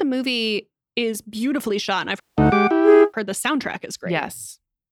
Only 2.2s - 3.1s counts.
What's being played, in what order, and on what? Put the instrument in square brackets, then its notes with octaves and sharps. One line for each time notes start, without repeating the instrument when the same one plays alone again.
[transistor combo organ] D2 A3 D#4 [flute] F#5
[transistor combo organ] G#3 G4 D6
E4 G4
[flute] G#4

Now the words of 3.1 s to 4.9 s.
heard the soundtrack is great. Yes.